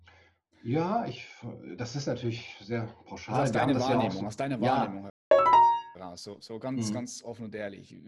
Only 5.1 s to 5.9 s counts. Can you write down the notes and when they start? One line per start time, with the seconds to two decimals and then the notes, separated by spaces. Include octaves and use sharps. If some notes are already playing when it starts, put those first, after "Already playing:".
5.31 C#5
5.38 E6
5.46 B5
5.53 A#5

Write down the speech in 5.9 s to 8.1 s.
heraus, so, so ganz, mhm. ganz offen und ehrlich.